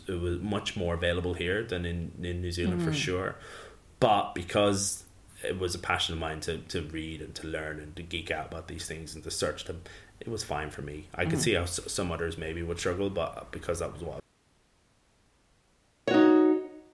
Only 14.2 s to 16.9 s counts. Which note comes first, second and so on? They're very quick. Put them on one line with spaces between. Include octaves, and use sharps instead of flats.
C#5 F#4 D#4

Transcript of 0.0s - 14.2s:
It was much more available here than in in New Zealand for sure. But because it was a passion of mine to, to read and to learn and to geek out about these things and to search them. It was fine for me. I could see how some others maybe would struggle, but because that was what I